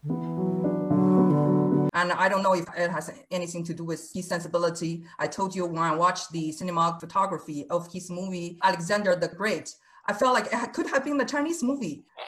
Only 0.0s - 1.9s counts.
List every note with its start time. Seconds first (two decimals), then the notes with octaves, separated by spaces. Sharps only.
0.03 D3
0.09 E3 B3
0.37 F#3
0.64 D4
0.90 D3 F#3
1.17 B3
1.31 D3
1.45 F#3
1.71 D3 B3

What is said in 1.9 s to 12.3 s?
And I don't know if it has anything to do with his sensibility. I told you when I watched the cinema photography of his movie, Alexander the Great, I felt like it could have been the Chinese movie.